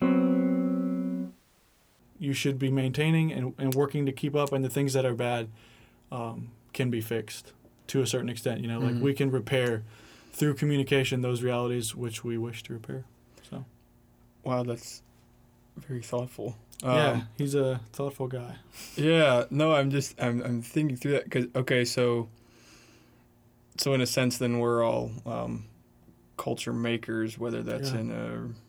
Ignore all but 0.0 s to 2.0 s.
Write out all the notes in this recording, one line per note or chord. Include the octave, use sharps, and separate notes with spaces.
F#3 B3 C4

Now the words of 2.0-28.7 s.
you should be maintaining and, and working to keep up, and the things that are bad um, can be fixed to a certain extent. You know, like Mhm. we can repair through communication those realities which we wish to repair. So Wow, that's very thoughtful. yeah, Um, he's a thoughtful guy. Yeah, no, I'm just I'm I'm thinking through that because okay, so so in a sense, then we're all um, culture makers, whether that's Yeah. in a